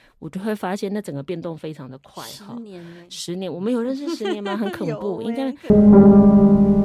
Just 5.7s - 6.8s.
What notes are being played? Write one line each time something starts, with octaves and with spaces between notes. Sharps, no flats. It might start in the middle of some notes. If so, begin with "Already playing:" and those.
Already playing: G3 G#3
G3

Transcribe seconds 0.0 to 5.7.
我就会发现那整个变动非常的快哈。十年，十年，我们有认识十年吗？很恐怖， 应该。